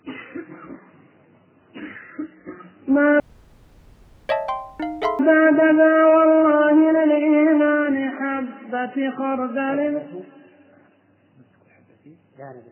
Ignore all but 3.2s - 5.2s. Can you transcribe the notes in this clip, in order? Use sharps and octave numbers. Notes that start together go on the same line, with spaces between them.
C#5 D#5 E5 A5
G5 C6
D#4 F5
G#4 A4 E5 F5 B5 C6